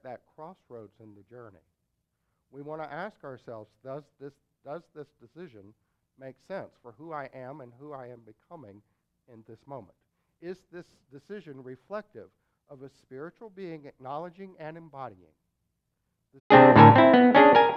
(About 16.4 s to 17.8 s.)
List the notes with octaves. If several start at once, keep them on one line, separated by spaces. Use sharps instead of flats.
C3 C4 D4 G#4
A2 D3 A4 A#4 G#5
C4 E4
B3
C#4 D4 G#4
A#4 G#5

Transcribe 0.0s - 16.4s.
that crossroads in the journey, we want to ask ourselves does this, does this decision make sense for who I am and who I am becoming in this moment? Is this decision reflective of a spiritual being acknowledging and embodying the